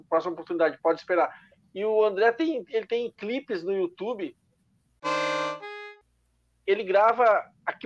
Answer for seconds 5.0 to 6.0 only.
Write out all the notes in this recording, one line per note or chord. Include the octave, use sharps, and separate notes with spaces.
D#3 D4 C5
G#4